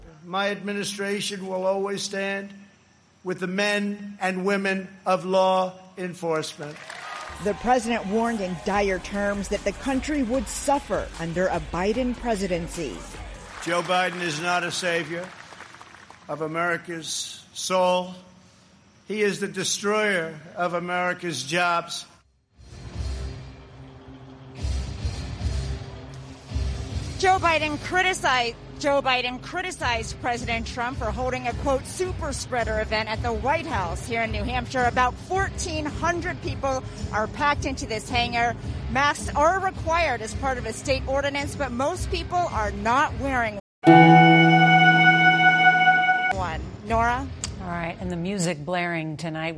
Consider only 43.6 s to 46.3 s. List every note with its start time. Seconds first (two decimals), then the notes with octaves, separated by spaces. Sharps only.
43.87 E3 F#5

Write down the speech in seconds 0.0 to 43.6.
My administration will always stand with the men and women of law enforcement. The president warned in dire terms that the country would suffer under a Biden presidency. Joe Biden is not a savior of America's soul. He is the destroyer of America's jobs. Joe Biden criticized Joe Biden criticized President Trump for holding a quote super spreader event at the White House here in New Hampshire. About 1,400 people are packed into this hangar. Masks are required as part of a state ordinance, but most people are not wearing